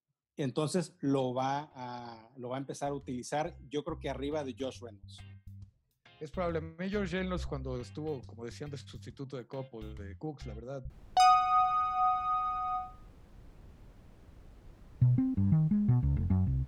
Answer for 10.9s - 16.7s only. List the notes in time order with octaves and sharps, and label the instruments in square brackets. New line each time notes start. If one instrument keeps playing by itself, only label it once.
[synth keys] F#5 D#6
[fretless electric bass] B2
C4
G2
D#3
G#3
B2
C#2
F1
F#2
C2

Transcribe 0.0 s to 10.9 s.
entonces lo va, a, lo va a empezar a utilizar, yo creo que arriba de Josh Reynolds. Es probable. Major Reynolds cuando estuvo, como decían, de sustituto de Cobb o de Cooks, la verdad,